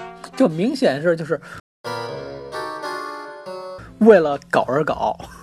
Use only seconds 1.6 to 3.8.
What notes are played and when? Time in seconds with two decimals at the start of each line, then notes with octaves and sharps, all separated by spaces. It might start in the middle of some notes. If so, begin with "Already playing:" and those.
1.85 A#2 A#3 B3 A#4 B5
2.09 C#2
2.52 D#4 F#4 G4 A4
2.83 D4 F4 F#4 G#4
3.46 F#3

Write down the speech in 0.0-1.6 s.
这明显是就是